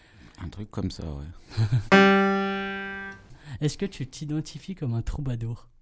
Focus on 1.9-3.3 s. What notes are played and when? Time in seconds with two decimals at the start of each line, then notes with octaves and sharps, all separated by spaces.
1.92 G3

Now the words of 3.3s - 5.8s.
Est-ce que tu t'identifies comme un troubadour?